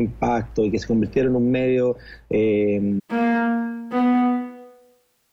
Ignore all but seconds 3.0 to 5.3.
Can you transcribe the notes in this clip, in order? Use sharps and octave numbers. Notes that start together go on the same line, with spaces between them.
A#3
B3